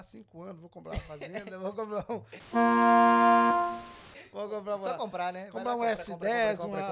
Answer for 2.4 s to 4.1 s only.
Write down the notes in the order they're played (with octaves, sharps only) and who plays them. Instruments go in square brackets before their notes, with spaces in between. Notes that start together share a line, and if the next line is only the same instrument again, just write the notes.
[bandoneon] A#3 [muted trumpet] F4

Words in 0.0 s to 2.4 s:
cinco anos, vou comprar uma fazenda, vou comprar um,